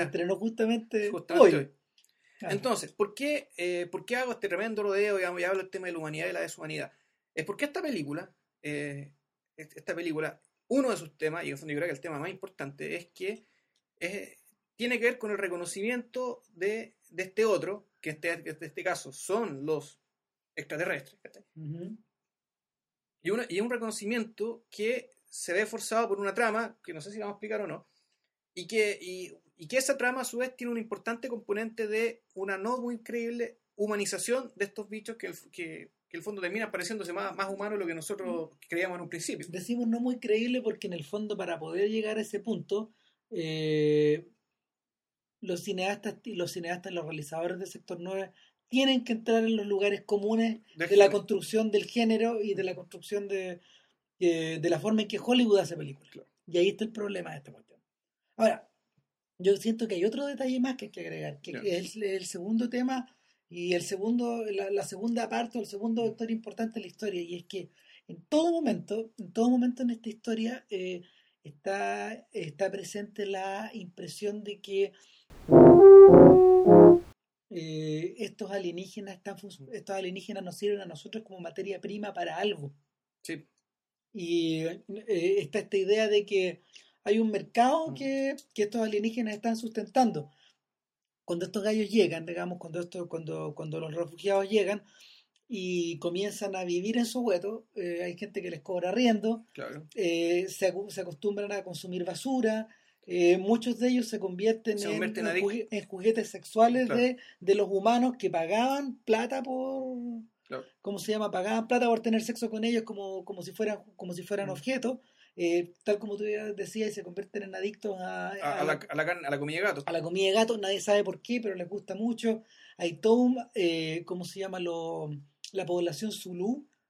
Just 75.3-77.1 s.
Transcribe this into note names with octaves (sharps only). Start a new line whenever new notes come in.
E2 C3 D#3 F4
G4
E2 C#3 F3 F#4
G#2 F3 G#3 F4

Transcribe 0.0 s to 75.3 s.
se estrenó justamente, Justamente hoy. hoy. Claro. Entonces, ¿por qué, eh, ¿por qué hago este tremendo rodeo digamos, y hablo del tema de la humanidad y la deshumanidad? Es porque esta película, eh, esta película, uno de sus temas, y en el fondo yo creo que el tema más importante, es que eh, tiene que ver con el reconocimiento de, de este otro, que en este, en este caso son los extraterrestres, ¿cachai? Ujú. y, una- y un reconocimiento que se ve forzado por una trama, que no sé si vamos a explicar o no, y que, y, y que esa trama a su vez tiene un importante componente de una no muy creíble humanización de estos bichos que el, que, que el fondo termina pareciéndose más, más humano de lo que nosotros creíamos en un principio. Decimos no muy creíble porque en el fondo para poder llegar a ese punto, eh, los cineastas, los cineastas, los realizadores del sector 9 tienen que entrar en los lugares comunes de la construcción del género y de la construcción de, de, de la forma en que Hollywood hace películas. Claro. Y ahí está el problema de esta cuestión. Ahora, yo siento que hay otro detalle más que hay que agregar, que es el, el segundo tema y el segundo, la, la segunda parte o el segundo vector importante de la historia, y es que en todo momento, en todo momento en esta historia eh, está, está presente la impresión de que